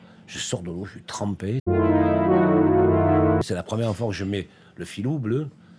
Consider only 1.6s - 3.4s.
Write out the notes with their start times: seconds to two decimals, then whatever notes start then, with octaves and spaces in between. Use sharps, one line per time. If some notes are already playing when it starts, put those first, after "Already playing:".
1.66 F#2 D#3 F#3 A3 F4
1.77 E4
1.88 D#4
1.99 E4
2.27 F#2 D#3 F#3 A3 F#4
2.89 F#2 D#3 F#3 A3 F4
3.04 E4
3.19 E4